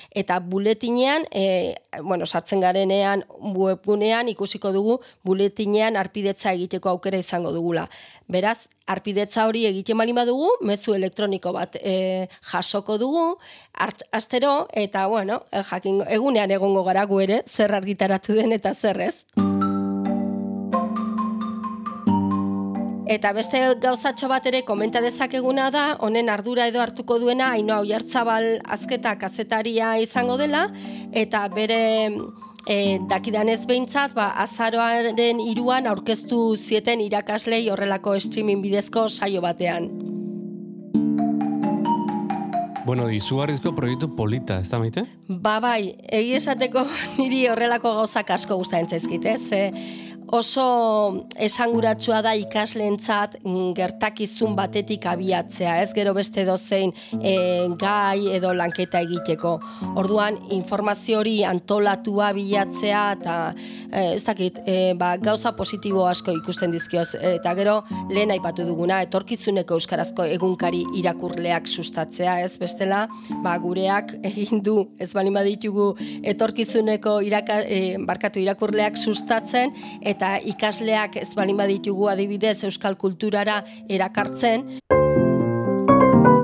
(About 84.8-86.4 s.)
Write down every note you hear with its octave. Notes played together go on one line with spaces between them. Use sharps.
D2 C5 C6
C3 F3 A3
A#2
G3 C4
C2 C#5 C#6
C5 C6
C3 D#3 G3 A#3
B4 B5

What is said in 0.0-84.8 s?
Eta buletinean, e, bueno, sartzen garenean webgunean ikusiko dugu buletinean arpidetza egiteko aukera izango dugula. Beraz, arpidetza hori egiten bali badugu, mezu elektroniko bat e, jasoko dugu, astero, eta bueno, e, jakin, egunean egongo gara gu ere, zer argitaratu den eta zer ez. Eta beste gauzatxo bat ere komenta dezakeguna da, honen ardura edo hartuko duena, haino hau jartzabal azketa kazetaria izango dela, eta bere e, dakidanez behintzat, ba, azaroaren iruan aurkeztu zieten irakaslei horrelako streaming bidezko saio batean. Bueno, izugarrizko proiektu polita, ez da maite? Ba, bai, egi esateko niri horrelako gauzak asko guztain zaizkit, ez? E, oso esanguratsua da ikasleentzat mm, gertakizun batetik abiatzea, ez gero beste dozein e, gai edo lanketa egiteko. Orduan informazio hori antolatua bilatzea eta e, ez dakit, e, ba, gauza positibo asko ikusten dizkioz eta gero lehen aipatu duguna etorkizuneko euskarazko egunkari irakurleak sustatzea, ez bestela, ba, gureak egin du ez balin baditugu etorkizuneko iraka, e, barkatu irakurleak sustatzen eta ikasleak ez balin baditugu adibidez euskal kulturara erakartzen,